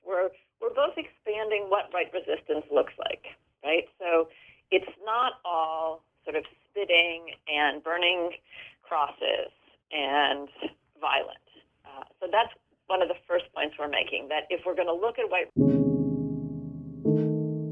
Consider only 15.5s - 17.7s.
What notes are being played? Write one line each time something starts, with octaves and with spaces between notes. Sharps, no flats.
E2 C3 D#3 G#3 C#4
D#3 A3